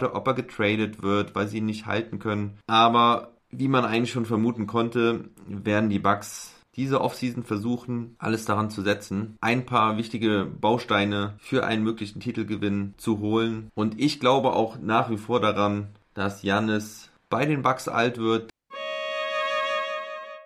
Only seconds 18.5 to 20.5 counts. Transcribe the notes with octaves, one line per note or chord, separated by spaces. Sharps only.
C#5 D#5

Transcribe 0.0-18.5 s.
oder ob er getradet wird, weil sie ihn nicht halten können. Aber wie man eigentlich schon vermuten konnte, werden die Bucks diese Offseason versuchen, alles daran zu setzen, ein paar wichtige Bausteine für einen möglichen Titelgewinn zu holen. Und ich glaube auch nach wie vor daran, dass Janis bei den Bucks alt wird,